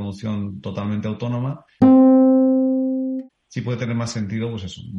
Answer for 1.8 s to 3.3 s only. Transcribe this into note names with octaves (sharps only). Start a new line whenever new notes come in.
C4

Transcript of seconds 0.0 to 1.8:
conducción totalmente autónoma.